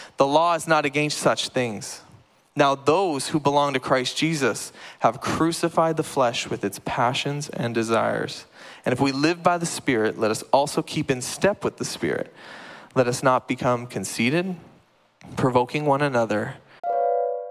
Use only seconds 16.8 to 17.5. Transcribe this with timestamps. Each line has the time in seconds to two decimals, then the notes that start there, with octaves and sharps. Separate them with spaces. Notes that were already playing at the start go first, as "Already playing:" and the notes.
16.84 F5
16.87 D5
16.90 B4
16.93 C#5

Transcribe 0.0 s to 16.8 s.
The law is not against such things. Now, those who belong to Christ Jesus have crucified the flesh with its passions and desires. And if we live by the Spirit, let us also keep in step with the Spirit. Let us not become conceited, provoking one another,